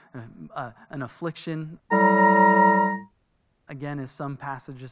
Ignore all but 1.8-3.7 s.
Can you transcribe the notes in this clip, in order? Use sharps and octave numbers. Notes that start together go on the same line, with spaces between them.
A2 F#3 G3 A#5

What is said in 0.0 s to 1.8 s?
uh, uh an affliction,